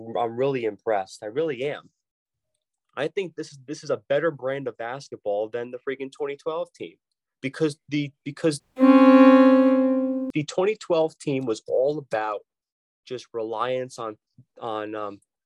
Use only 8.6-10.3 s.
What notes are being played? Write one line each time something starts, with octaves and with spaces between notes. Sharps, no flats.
C4 C#4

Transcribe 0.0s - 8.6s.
I'm really impressed. I really am. I think this is this is a better brand of basketball than the freaking 2012 team because the because